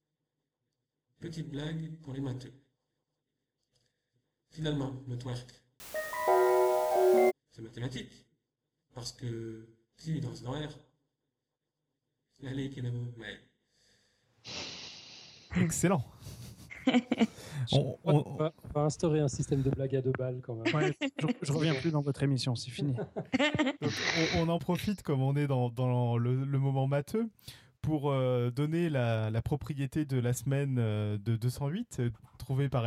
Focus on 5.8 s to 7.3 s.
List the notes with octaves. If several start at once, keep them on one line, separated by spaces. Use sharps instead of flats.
D#5 A#6
B5 C6 B6
F#4 B4 D#5 F5 G5 A5
D#5
F#4 D5 F5 G5
A#3 C#5 F#5 C7